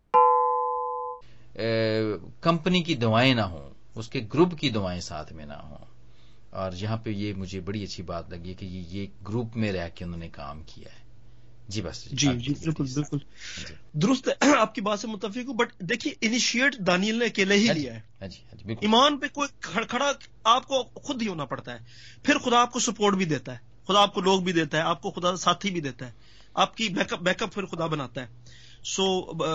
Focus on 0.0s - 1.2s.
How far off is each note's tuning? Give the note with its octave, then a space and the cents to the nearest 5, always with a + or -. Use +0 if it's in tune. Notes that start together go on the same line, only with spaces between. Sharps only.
B4 +0 A5 -25 C6 -45